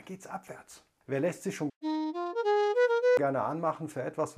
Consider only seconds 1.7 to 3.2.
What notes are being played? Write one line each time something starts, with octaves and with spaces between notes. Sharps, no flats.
D#4
F4
A#4
G#4
B4
A#4
B4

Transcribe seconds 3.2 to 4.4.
gerne anmachen für etwas,